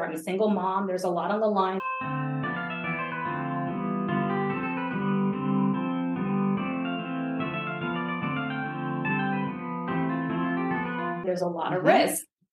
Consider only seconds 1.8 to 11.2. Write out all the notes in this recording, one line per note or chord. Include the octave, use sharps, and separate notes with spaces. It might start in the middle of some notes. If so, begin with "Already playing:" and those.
Already playing: C5
D3 A3 C4
F3 B3 D5
F5
E5
E3 B3 D5
C5
B4
D3 F3 A3 C4 F4
E3 G3 B3
D3 G3 B3 F4
G4
F3 C4 A4
A4
B4
D3 G3 B3 B4
D3 G3 C4
F3 C4
D3 G3 B3
F3 A3 C4 D5
F5
E3 A3 C4
D3 F3 A3 E5
E5
F5
F3 B3 F5
D5
D5
D3 A3 C4 D5
F5
G5
D3 F3 A3 C4
D3 G3 C4 A5
G5
B4
F3 B3
E3 A3 C4 G4
F4
F3 A3 C4 E4
F4
G4
F3 B3 A4
B4
F4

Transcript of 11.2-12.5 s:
There's a lot of uh-huh. risk.